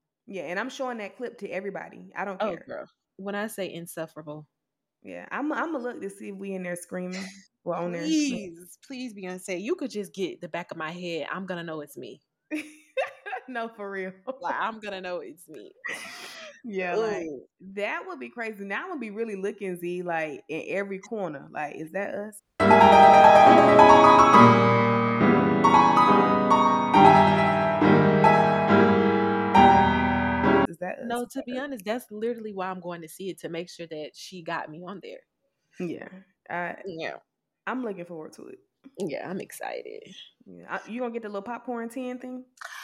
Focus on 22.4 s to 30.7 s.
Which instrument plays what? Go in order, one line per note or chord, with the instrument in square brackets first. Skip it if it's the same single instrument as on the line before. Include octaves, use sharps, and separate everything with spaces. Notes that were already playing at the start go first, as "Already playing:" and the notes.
[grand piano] G#2 G3 A#3 E5
E5 G#5
G5 A#5
D#5 G5
E5
D#5 G5
E5 G#5
D#5 G5
B2 G#3 C#4 E4 D#5
D#5
E5
G#5 B5
A#5 C#6
B5 D#6
C#6 E6
A#2 G3 A#3 B5 D#6
C#3 E3 G3 B3
A#5 C#6
G#5 B5
B5 D#6
C#3 G3 B3 D#4
A#5 C#6
G2 D#3 G3 G5 A#5
E5 G#5
E5
E5
E5
G#2 D#3 G3 A#3 D#4
E5 G#5
G#2 G3 A#3 E4
E2 B2 G3 G5 A#5
C#3 G3 C#4 E4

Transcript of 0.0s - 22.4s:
Yeah, and I'm showing that clip to everybody. I don't oh, care. Girl. When I say insufferable, yeah, I'm. I'm gonna look to see if we in there screaming. Well, on there. Please, please, Beyonce, you could just get the back of my head. I'm gonna know it's me. no, for real. like I'm gonna know it's me. Yeah, like that would be crazy. Now I would be really looking Z like in every corner. Like, is that us?